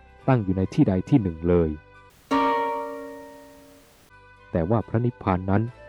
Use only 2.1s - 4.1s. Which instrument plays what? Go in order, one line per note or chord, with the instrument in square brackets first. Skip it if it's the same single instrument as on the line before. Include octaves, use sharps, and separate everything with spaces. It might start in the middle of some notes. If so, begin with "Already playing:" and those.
[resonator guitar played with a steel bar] C#4 A#4 D5